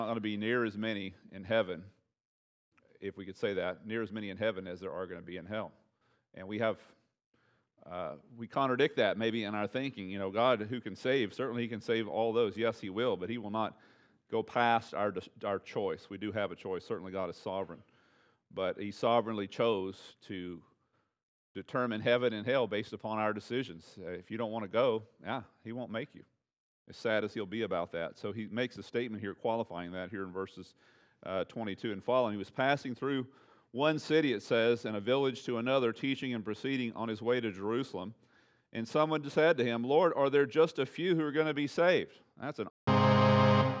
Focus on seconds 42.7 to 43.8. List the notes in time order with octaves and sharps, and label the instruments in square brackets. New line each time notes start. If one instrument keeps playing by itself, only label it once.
[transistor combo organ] G#2 C3